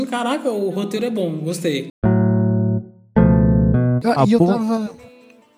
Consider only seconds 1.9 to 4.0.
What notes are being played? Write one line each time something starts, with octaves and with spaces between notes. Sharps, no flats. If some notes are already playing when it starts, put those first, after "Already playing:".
A2 F#3
C#2 B2 F3 A3
B2